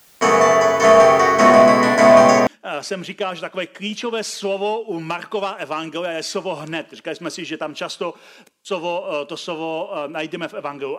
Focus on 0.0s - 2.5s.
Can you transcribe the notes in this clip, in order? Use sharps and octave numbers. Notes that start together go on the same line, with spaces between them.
F#2 C#3 E3 A3 C#4 F#5
A5
B4
F#2 C#3 E3 A3 C#4 A4
G4
F#4
C#2 B2 A3 C#4 F#4
E4
E4
D4
C#2 B2 A3 C#4 E4
G4
C#5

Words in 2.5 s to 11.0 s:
eh, jsem říkal, že takové klíčové slovo u Markova evangelia je slovo hned. Říkali jsme si, že tam často slovo, eh, to slovo eh, najdeme v evangeliu.